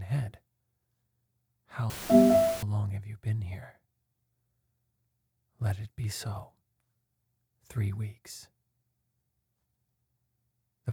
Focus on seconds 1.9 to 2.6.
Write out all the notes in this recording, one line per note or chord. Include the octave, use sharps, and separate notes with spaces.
B2 G3 E5
E5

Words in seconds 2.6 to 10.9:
long have you been here? Let it be so. Three weeks. The